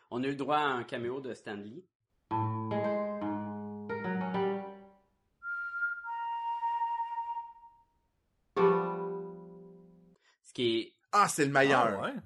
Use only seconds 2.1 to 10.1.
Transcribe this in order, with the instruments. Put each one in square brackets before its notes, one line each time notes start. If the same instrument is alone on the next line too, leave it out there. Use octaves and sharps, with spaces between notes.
[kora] A2
G#3
C5
G#2
A#4
F#3
C#4
G3
[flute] F6
A#5
[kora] F3 G3 B3 [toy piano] G4